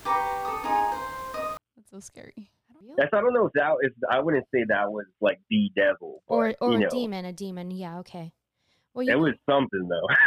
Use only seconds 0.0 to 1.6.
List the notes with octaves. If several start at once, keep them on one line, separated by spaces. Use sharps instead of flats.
G4 B4 A#5 C#6
A4 D#6
D#4 F4 G#4
C5
D#5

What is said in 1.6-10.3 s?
That's so scary. That's I don't know if that is. I wouldn't say that was like the devil, but, Or or you a know, demon, a demon. Yeah, okay. Well, you It know- was something though.